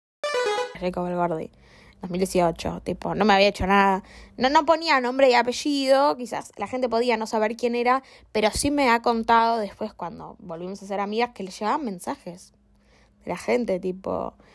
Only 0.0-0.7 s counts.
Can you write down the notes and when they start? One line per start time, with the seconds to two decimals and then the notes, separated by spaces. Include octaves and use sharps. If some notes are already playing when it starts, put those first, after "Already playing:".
0.24 D5
0.34 B4
0.46 G#4
0.57 B4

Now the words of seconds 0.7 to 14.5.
Jacob el Gordi. 2018, tipo, no me había hecho nada. No, no ponía nombre y apellido, quizás la gente podía no saber quién era, pero sí me ha contado después cuando volvimos a ser amigas que le llegaban mensajes de la gente, tipo,